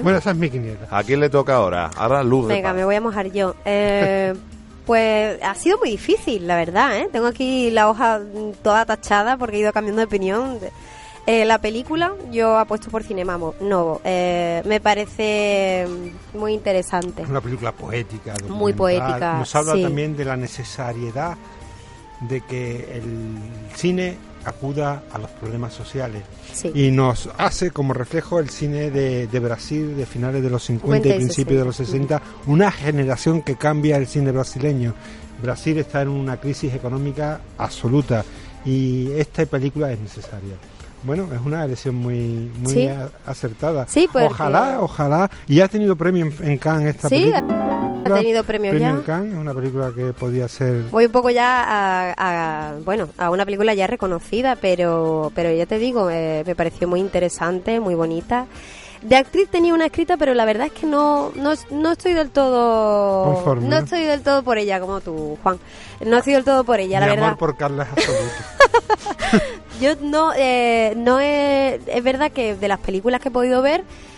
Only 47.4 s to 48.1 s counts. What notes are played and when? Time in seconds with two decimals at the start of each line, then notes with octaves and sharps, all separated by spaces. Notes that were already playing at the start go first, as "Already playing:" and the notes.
Already playing: D#2 C#4
47.49 G#3 E5
47.60 G5
47.65 C#4
47.71 A#5
47.82 B2 G5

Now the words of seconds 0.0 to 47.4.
Bueno, esa es mi quiniela. ¿A quién le toca ahora? Ahora luz Venga, me voy a mojar yo. Eh, pues ha sido muy difícil, la verdad. ¿eh? Tengo aquí la hoja toda tachada porque he ido cambiando de opinión. Eh, la película yo apuesto por Cinema Mo- Novo. Eh, me parece muy interesante. Es una película poética. Muy poética, Nos habla sí. también de la necesariedad de que el cine acuda a los problemas sociales. Sí. Y nos hace como reflejo el cine de, de Brasil de finales de los 50 y 50 y principios de los 60. 60, una generación que cambia el cine brasileño. Brasil está en una crisis económica absoluta y esta película es necesaria. Bueno, es una elección muy, muy Sí. acertada. Sí, porque- Ojalá, ojalá. Y ha tenido premio en, en Cannes esta Sí, película.